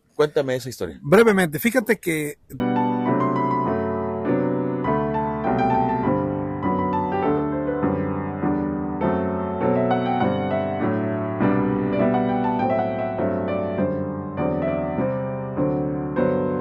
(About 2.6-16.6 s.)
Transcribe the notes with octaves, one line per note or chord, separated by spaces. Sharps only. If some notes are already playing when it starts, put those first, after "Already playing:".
Already playing: B2 G3 B3 D4 F#5
A5
C3 F#3 A3 D4 B5
C6
B5
B5
F#2 F#3 A3
C3 F#3 B3 D4
D2 D3 A3 B5
A5
C2 B2 F#3 A3 G5
G5
A5
G5
A5
G2 D3 G3 C4 B5
F#2 D3 F#3 B3 B5
B5
A5
G4
D2 D3 A3 D4 A4
A4
C5
B4
F#2 D3 G3 C4
E2 D3 G3 D4
F#2 F#3 A3 C4 A4
B2 F#3 C4 A4
E5
F#5
G5
G2 D3 G3 C4 F#5
E5
A2 F#3 A3 D4
C2 B2 G3 B3 D4
D5
B2 G3 B3 E5
F#5
G5
A5
A2 F#3 C4 G5
E5
F#5
E5
G2 F#3 A3 C4 E5
D5
F#2 D3 G3 C5
E2 D3 F#3 C4 D5
E5
D5
C3 G3 C4
D2 D3 F#3 C4
G2 D3 F#3 B3 C5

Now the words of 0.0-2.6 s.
Cuéntame esa historia. Brevemente, fíjate que,